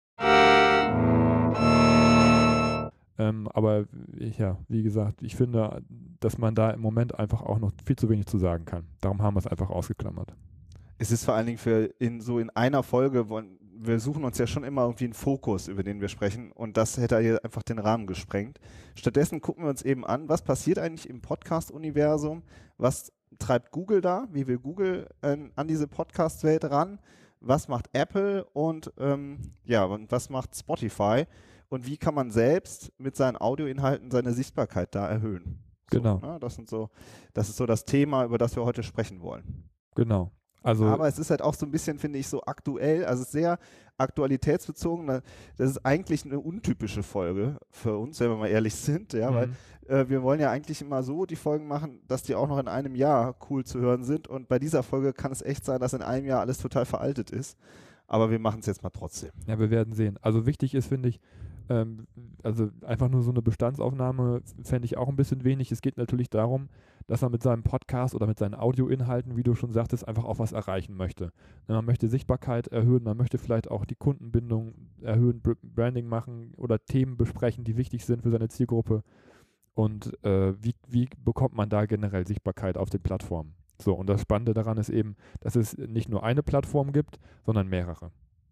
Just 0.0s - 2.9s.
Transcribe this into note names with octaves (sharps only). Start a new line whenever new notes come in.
D2 G4 A#4 F5 F#5 E6
E2 A2
D#2 A#2 A3 E6